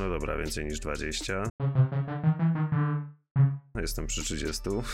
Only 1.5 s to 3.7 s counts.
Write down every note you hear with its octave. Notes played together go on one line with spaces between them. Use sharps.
C#3
C3
C#3
D3
D#3
E3
D#3
D3
C#3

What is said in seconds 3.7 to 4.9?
Jestem przy 30,